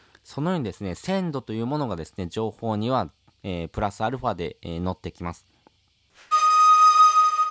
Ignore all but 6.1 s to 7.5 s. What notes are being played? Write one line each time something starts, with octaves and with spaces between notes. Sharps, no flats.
D#6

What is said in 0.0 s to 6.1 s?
そのようにですね、鮮度というものがですね、情報には、えー、プラスアルファで、えー、乗ってきます。